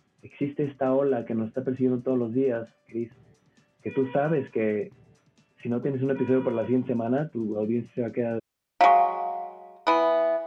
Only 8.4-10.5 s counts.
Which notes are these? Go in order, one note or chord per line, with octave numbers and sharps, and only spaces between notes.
F#3 G#3 F5 C#6
E3 B3